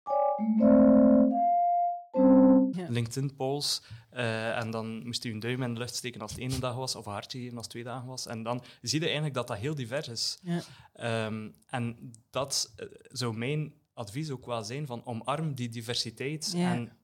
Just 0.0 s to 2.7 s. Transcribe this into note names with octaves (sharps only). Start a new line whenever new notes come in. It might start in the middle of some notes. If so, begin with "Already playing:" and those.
C#5 D5 G5 G#5 D6
G#3 A3
G#3 A3 C4 C5 D5 E5
F5
G3 C4 C#4 C5 A5